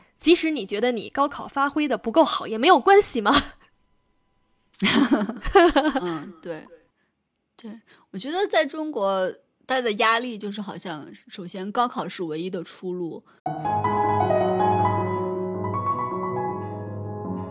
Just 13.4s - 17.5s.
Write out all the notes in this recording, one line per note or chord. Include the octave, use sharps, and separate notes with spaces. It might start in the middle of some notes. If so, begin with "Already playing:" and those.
D#3 F#5
G#2 G#5
G#3 B5
G#5
G#2
G#5
F#3 F#5
D#5
F#3 F#5
G#2 G#5
G#5
G#2
B5
F#3
F#3
F#3
G#2
B5
B2 C#6
C#6
B2
B5
F#3 C#6
B5
B2
G#5
G#2
G#2
G#2
G#3
F#2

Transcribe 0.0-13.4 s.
即使你觉得你高考发挥的不够好，也没有关系吗？嗯，对，对，我觉得在中国带的压力就是好像，首先高考是唯一的出路，